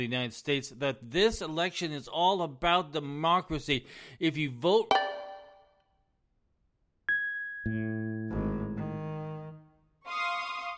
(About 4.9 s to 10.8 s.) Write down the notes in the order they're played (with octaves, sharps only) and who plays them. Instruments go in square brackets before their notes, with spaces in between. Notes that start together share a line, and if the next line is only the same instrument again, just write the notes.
[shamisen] D5 G5
[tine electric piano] G#6
[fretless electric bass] A2
[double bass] G#1 G#2
D#3
[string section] F5 C6 C#6 D#6